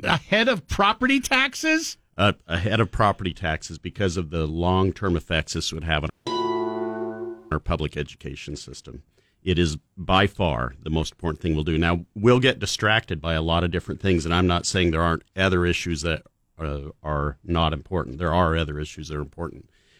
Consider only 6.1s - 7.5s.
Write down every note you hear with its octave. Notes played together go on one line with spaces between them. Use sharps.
A2 F4 F#4 B5